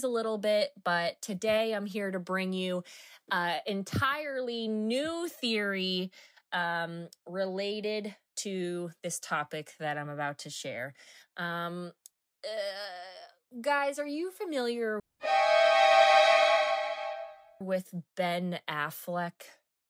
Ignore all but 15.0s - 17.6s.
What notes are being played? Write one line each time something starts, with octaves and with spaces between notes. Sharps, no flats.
D#5 E5 G5 G#5 C#6